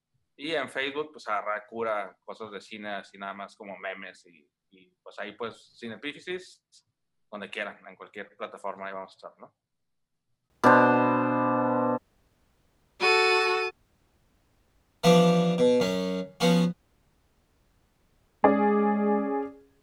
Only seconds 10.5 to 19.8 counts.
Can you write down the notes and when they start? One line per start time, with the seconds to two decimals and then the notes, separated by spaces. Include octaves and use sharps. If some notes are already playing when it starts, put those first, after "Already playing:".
10.64 B2 D4 C5
13.00 F#4 A4 A5 D#7
15.04 E3 F3 G3 B3 D4
15.58 B2
15.80 F#2 C#4
16.40 F3 B3 C#4 F#4
18.44 G#3 C#4 G#4 D5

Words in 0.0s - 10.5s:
Y en Facebook, pues agarrar cura, cosas de cine, así nada más como memes. Y, y, pues ahí, pues, Cinepífisis, donde quieran, en cualquier plataforma ahí vamos a estar, ¿no?